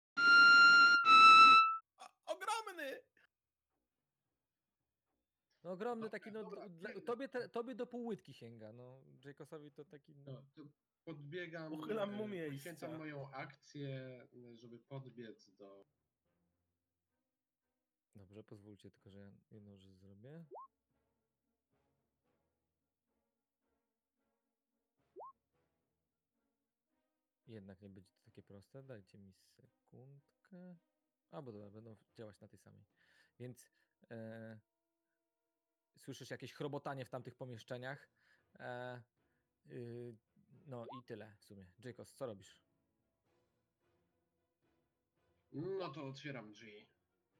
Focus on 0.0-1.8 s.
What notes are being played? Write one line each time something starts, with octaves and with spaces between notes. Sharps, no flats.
F6
E6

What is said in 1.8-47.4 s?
O, ogromny! No ogromny Dobra, taki, no dobra, dla, tobie, te, tobie do pół łydki sięga, no Jacosowi to taki, no. No, to podbiegam, Uchylam mu e, miejsce. poświęcam moją akcję, żeby podbiec do... Dobrze, pozwólcie tylko, że ja jedną rzecz zrobię. Jednak nie będzie to takie proste. Dajcie mi sekundkę. A, bo dobra, będą działać na tej samej. Więc e, słyszysz jakieś chrobotanie w tamtych pomieszczeniach. E, y, no i tyle w sumie. Jacobs, co robisz? No to otwieram drzwi.